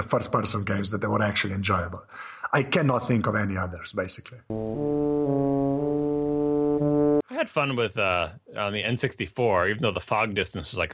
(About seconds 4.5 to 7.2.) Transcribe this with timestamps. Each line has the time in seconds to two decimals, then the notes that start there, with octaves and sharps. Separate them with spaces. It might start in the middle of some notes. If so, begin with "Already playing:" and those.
Already playing: A2
4.75 D3
5.26 C#3
5.78 D3
6.81 D3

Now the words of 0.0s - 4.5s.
first person games that they were actually enjoyable. I cannot think of any others, basically.